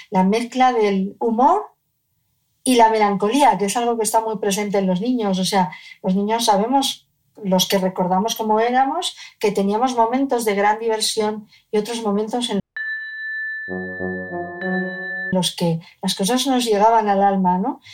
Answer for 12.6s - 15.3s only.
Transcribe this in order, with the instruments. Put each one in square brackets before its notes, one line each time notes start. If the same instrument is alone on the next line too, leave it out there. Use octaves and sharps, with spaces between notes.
[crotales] A6
[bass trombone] F#2
F#2
F3
[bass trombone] F#3 [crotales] A6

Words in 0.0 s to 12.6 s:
La mezcla del humor y la melancolía, que es algo que está muy presente en los niños. O sea, los niños sabemos los que recordamos cómo éramos, que teníamos momentos de gran diversión y otros momentos en